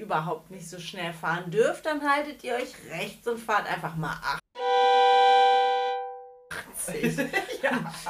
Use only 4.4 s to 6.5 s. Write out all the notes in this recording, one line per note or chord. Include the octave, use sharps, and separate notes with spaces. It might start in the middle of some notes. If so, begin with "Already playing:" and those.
B4 G5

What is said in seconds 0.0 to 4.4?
überhaupt nicht so schnell fahren dürft, dann haltet ihr euch rechts und fahrt einfach mal